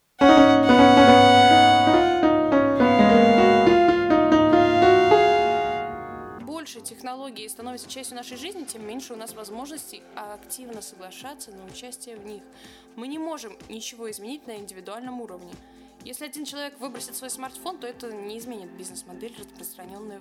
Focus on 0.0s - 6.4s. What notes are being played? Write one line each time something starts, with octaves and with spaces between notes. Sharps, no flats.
C#4 F#5
D#4
C#4
B3 F#5
C#4
C#4
B3
D#4
D#4
F4
D#4
C#4
B3 F5
G#3
A#3
F#4
F4
F4
D#4
D#4
F4 F5
F#4
G#4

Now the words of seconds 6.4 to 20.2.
больше технологии становятся частью нашей жизни, тем меньше у нас возможностей активно соглашаться на участие в них. Мы не можем ничего изменить на индивидуальном уровне. Если один человек выбросит свой смартфон, то это не изменит бизнес-модель, распространенную